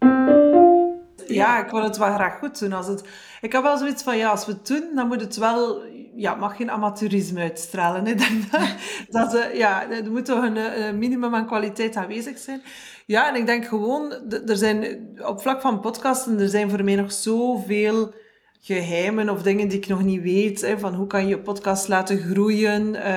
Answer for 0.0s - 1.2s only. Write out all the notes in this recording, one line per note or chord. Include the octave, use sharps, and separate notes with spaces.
C4
D4
F4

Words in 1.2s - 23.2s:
ja, ik wil het wel graag goed doen. Als het, ik heb wel zoiets van, ja, als we het doen, dan moet het wel... Ja, mag geen amateurisme uitstralen. Denk dat, dat, uh, ja, er moet toch een, een, minimum aan kwaliteit aanwezig zijn. Ja, en ik denk gewoon... Er zijn, op vlak van podcasten, er zijn voor mij nog zoveel geheimen of dingen die ik nog niet weet. Hè, van hoe kan je je podcast laten groeien...